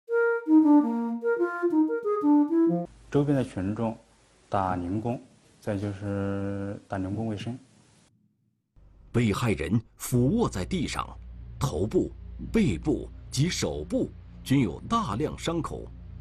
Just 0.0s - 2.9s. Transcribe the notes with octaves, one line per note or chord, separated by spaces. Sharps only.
A#4
D#4
D4
A#3
A#4
F4
D#4
A#4
G#4
D4
E4
F3